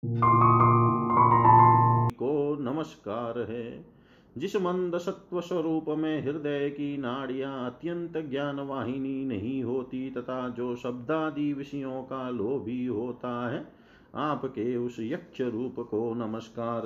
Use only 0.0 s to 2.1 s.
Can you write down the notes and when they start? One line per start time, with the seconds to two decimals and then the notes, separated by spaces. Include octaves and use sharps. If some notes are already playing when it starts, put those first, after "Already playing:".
0.03 A#2
0.22 C6 D6
0.32 A#2
0.41 C#6 D#6
0.59 A#2 C6 D6
0.88 A#2
1.10 C6
1.16 A#2 B5 C#6
1.31 A#5 C6
1.44 A#2 A5 B5
1.59 A#5 C6
1.73 A#2